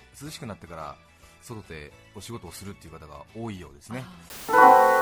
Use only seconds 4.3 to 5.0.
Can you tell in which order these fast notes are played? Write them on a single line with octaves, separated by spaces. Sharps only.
A4 B4 F#4 C4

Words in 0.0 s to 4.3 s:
涼しくなってから外でお仕事をするっていう方が多いようですね。